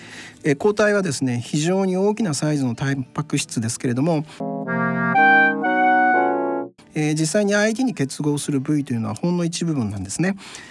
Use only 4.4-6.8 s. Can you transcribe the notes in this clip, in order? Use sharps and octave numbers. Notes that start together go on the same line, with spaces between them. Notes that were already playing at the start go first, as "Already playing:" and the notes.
Already playing: C#3 E3 G#3 C4
C3 F3 A#3
D#3 G#3 C#4 G5
F#3 B3 D#4 F#5
B2 F#3 A3 C#4 F4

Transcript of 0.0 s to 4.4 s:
え抗体はですね非常に大きなサイズのタンパク質ですけれども、